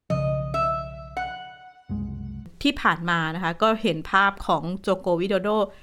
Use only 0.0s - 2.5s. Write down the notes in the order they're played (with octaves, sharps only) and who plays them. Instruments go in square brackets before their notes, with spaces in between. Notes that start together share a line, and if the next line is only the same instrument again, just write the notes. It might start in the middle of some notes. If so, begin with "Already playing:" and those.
[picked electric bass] B1 C#3 F3 [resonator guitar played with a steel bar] D#5
[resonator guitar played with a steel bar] E5
F#5
[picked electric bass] F#1 C2 G#3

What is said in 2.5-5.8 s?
ที่ผ่านมานะคะ ก็เห็นภาพของโจโกวิโดโด